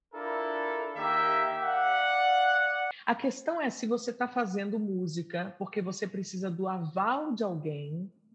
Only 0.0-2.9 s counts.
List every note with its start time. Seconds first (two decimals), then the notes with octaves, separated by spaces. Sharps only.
0.14 D4 E4 F4 A4 A#4
0.96 D#3 A#3 G4 E5
1.63 D5 F5 F#5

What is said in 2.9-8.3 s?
A questão é se você está fazendo música porque você precisa do aval de alguém